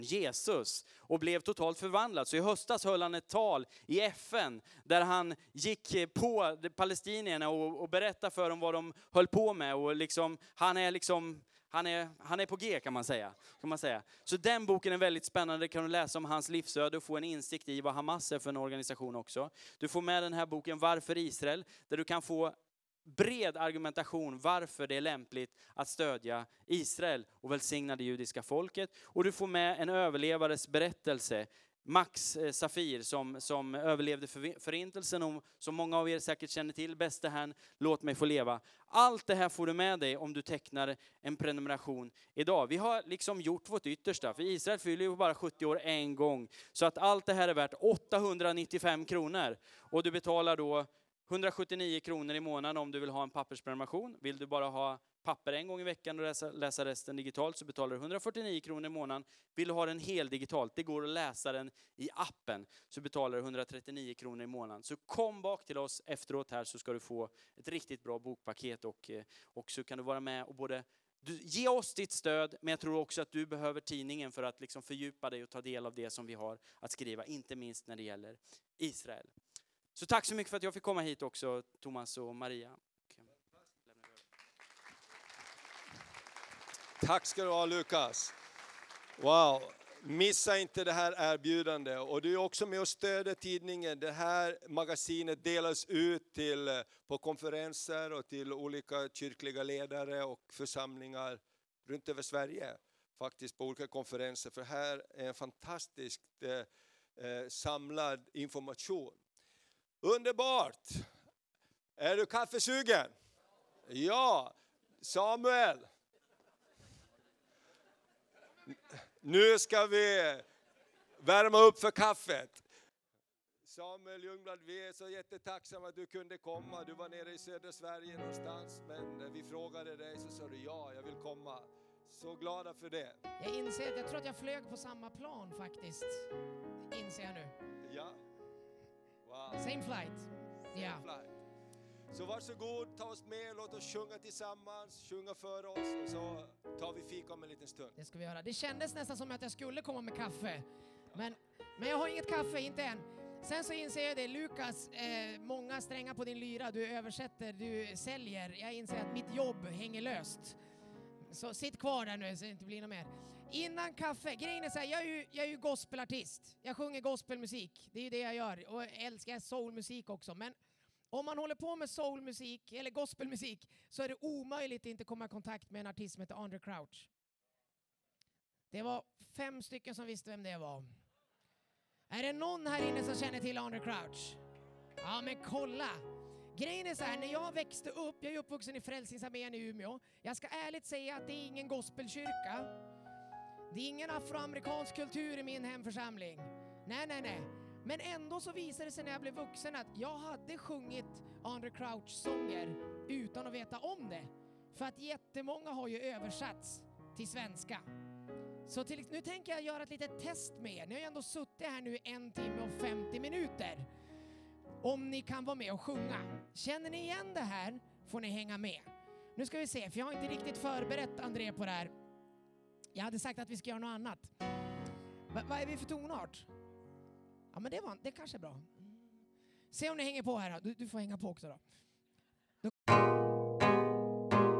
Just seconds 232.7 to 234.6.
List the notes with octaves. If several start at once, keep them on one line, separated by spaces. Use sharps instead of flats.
A#2 G#3 B3
A#2 G#3 B3
A#2 G#3 B3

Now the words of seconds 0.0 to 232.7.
Jesus, och blev totalt förvandlad. Så i höstas höll han ett tal i FN där han gick på palestinierna och, och berättade för dem vad de höll på med. Och liksom, han är liksom han är, han är på G kan man, säga, kan man säga. Så den boken är väldigt spännande. Där kan du läsa om hans livsöde och få en insikt i vad Hamas är för en organisation också. Du får med den här boken Varför Israel? Där du kan få bred argumentation varför det är lämpligt att stödja Israel och välsigna det judiska folket. Och du får med en överlevares berättelse Max eh, Safir som, som överlevde förintelsen och som många av er säkert känner till, bäste herrn, låt mig få leva. Allt det här får du med dig om du tecknar en prenumeration idag. Vi har liksom gjort vårt yttersta, för Israel fyller ju bara 70 år en gång. Så att allt det här är värt 895 kronor. Och du betalar då 179 kronor i månaden om du vill ha en pappersprenumeration. Vill du bara ha papper en gång i veckan och läsa, läsa resten digitalt så betalar du 149 kronor i månaden. Vill du ha den hel digitalt, det går att läsa den i appen, så betalar du 139 kronor i månaden. Så kom bak till oss efteråt här så ska du få ett riktigt bra bokpaket och, eh, och så kan du vara med och både du, ge oss ditt stöd, men jag tror också att du behöver tidningen för att liksom fördjupa dig och ta del av det som vi har att skriva, inte minst när det gäller Israel. Så tack så mycket för att jag fick komma hit också, Thomas och Maria. Tack ska du ha Lukas. Wow, missa inte det här erbjudandet. Och du är också med och stöder tidningen. Det här magasinet delas ut till, på konferenser och till olika kyrkliga ledare och församlingar runt över Sverige. Faktiskt på olika konferenser, för här är en fantastiskt eh, eh, samlad information. Underbart! Är du kaffesugen? Ja, Samuel. Nu ska vi värma upp för kaffet. Samuel Ljungblad, vi är så jättetacksamma att du kunde komma. Du var nere i södra Sverige någonstans, men när vi frågade dig så sa du ja, jag vill komma. Så glada för det. Jag inser, jag tror att jag flög på samma plan faktiskt. Inser jag nu. Ja. Wow. Same flight. Same yeah. flight. Så varsågod, ta oss med, låt oss sjunga tillsammans, sjunga för oss och så tar vi fika om en liten stund. Det ska vi göra. Det kändes nästan som att jag skulle komma med kaffe. Men, men jag har inget kaffe, inte än. Sen så inser jag det, Lukas, eh, många strängar på din lyra, du översätter, du säljer. Jag inser att mitt jobb hänger löst. Så sitt kvar där nu så det inte blir något mer. Innan kaffe, grejen är så här, jag är ju, jag är ju gospelartist. Jag sjunger gospelmusik, det är ju det jag gör. Och jag älskar soulmusik också. Men om man håller på med soulmusik eller gospelmusik så är det omöjligt att inte komma i kontakt med en artist som heter Andre Crouch. Det var fem stycken som visste vem det var. Är det någon här inne som känner till Andre Crouch? Ja, men kolla! Grejen är så här, när jag växte upp, jag är uppvuxen i Frälsningsarmén i Umeå. Jag ska ärligt säga att det är ingen gospelkyrka. Det är ingen afroamerikansk kultur i min hemförsamling. Nej, nej, nej. Men ändå så visade det sig när jag blev vuxen att jag hade sjungit Andre Crouch-sånger utan att veta om det. För att jättemånga har ju översatts till svenska. Så till, nu tänker jag göra ett litet test med er. Ni har ju ändå suttit här nu i en timme och 50 minuter. Om ni kan vara med och sjunga. Känner ni igen det här får ni hänga med. Nu ska vi se, för jag har inte riktigt förberett André på det här. Jag hade sagt att vi ska göra något annat. Va, vad är vi för tonart? Ja, men det, var, det kanske är bra. Se om ni hänger på här. Du, du får hänga på också då. Då